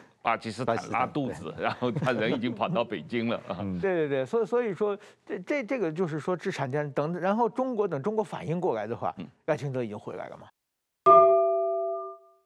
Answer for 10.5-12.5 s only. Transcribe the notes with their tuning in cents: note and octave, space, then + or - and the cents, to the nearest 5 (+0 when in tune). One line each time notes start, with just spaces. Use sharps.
G4 -30 E5 +35 D6 +30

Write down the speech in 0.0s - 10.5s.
巴基斯坦拉肚子，然后他人已经跑到北京了。嗯，对对对，所以所以说这这这个就是说，制产权等，然后中国等中国反应过来的话，赖清德已经回来了嘛。